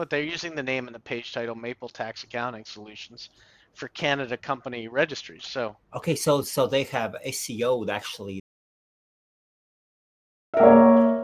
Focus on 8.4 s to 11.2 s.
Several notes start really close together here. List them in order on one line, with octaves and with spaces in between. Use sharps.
E5 A#4 A#3 C#5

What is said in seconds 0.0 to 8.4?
they're using the name in the page title Maple Tax Accounting Solutions for Canada Company Registries. So Okay, so so they have SEO'd actually